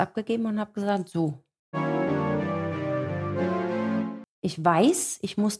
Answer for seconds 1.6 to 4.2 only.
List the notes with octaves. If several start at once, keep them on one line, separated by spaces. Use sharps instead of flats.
D#3 F#3 A#3 C#4 E4 C#5
F2 D3 G3 A#3 D4
G2 E3 G3 D5
C3 D#3 G3 D5
G2 D3 F3
A2 F#3 A3 C#4 F4 C5
A2 F3 A3 C#4 C5